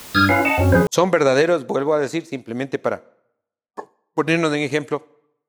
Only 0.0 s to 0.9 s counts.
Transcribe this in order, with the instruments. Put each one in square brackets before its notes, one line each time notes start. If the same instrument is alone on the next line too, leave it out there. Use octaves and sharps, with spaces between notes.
[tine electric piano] G2 [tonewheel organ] D#6 F6 G#6
[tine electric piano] C#4 B4 G#5 [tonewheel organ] E4 F5
[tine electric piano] D#5 [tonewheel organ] F#5 A5
[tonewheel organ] F#2 [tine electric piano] C4 C#4 F#4
[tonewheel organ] F3 C5 [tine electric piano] G#4 B4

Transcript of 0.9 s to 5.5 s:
Son verdaderos, vuelvo a decir, simplemente para ponernos en ejemplo,